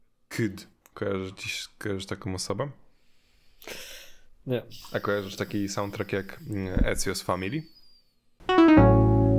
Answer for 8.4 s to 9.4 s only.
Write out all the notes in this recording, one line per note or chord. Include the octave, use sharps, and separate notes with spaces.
F#4
E4
D#4
A1 A2 F#3 C#4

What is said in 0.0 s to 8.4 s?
Kyd. Kojarzysz, kojarzysz taką osobę? Nie. A kojarzysz taki soundtrack jak mm, Ezio's Family?